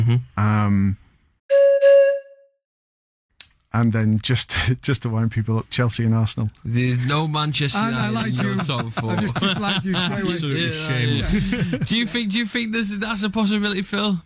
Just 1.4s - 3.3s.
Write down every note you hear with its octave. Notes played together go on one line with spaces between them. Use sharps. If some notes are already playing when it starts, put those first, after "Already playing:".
C#5
C#5